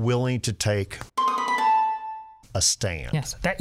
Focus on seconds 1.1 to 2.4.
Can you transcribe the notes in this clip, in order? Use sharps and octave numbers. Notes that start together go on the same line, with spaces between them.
C6
D#6
B5
B5
A5